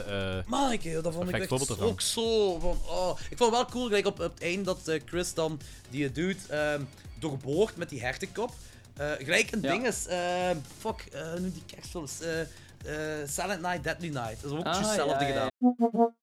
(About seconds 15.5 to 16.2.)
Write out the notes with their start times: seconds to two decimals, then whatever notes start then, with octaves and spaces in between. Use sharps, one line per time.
15.61 B3
15.79 A#3
15.93 G#3
15.97 A#3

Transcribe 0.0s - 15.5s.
eh, Manneke, dat vond ik echt ervan. ook zo van... Oh. Ik vond het wel cool, gelijk op, op het einde dat eh, Chris dan die dude ehm doorboort met die hertenkop. Eh, gelijk een Ja. ding is... ehm, fuck, eh hoe noemt die kerstfilms? Eh eh, Silent Night, Deadly Night. Dat is ook Ah, juist hetzelfde ja, gedaan.